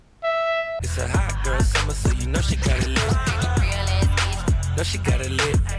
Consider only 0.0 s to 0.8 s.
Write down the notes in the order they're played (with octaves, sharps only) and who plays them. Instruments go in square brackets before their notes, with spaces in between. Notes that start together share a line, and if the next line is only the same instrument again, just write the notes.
[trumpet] E5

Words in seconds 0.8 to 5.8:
It's a hot girl summer, so you know she got it lit. Know she got it lit.